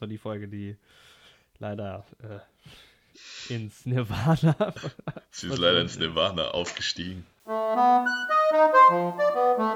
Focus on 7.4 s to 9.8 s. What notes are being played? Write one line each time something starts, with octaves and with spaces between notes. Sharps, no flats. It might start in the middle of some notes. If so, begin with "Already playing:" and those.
A3
B3
F#6
D#5
D#4
C5
F3
D5
B3
A3